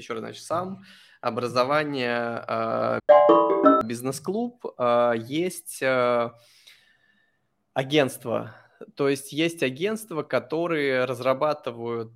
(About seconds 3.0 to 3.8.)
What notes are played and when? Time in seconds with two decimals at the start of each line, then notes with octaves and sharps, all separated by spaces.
3.09 D5 E5 F#5 G#5 C6
3.29 E4 A4 B5 C#6 D#6
3.50 G4
3.64 C#4 D#5 E6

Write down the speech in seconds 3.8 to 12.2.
бизнес-клуб, есть агентство, то есть есть агентства, которые разрабатывают